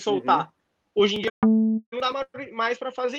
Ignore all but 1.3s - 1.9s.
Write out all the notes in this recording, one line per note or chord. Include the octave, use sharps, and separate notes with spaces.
A3